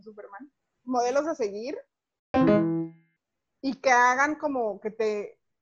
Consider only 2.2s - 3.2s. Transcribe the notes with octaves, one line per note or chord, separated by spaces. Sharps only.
C4
E3
G#3
E3